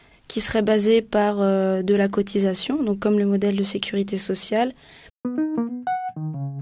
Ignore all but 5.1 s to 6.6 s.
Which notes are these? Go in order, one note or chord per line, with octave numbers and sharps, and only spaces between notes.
B3
D#4
A#3
B3
F#5
D#3
C#3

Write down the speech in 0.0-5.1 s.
qui serait basée par de la cotisation, donc comme le modèle de sécurité sociale,